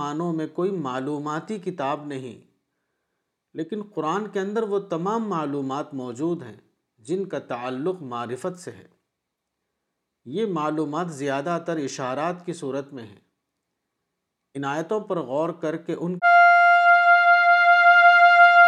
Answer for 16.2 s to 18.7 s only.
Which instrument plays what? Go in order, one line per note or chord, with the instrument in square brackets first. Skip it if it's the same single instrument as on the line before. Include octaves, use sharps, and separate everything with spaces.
[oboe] F5